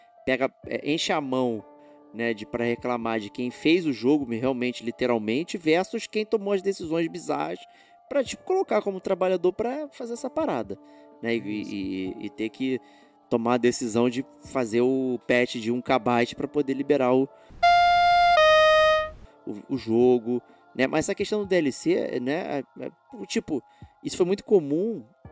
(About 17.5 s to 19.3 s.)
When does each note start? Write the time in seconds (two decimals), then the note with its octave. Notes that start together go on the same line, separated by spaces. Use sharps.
17.63 F5
18.37 D#5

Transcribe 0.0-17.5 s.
pega, é, enche a mão né, de para reclamar de quem fez o jogo realmente, literalmente, versus quem tomou as decisões bizarras para tipo, colocar como trabalhador para fazer essa parada. Né? E, e- e ter que tomar a decisão de fazer o patch de 1 KB para poder liberar o,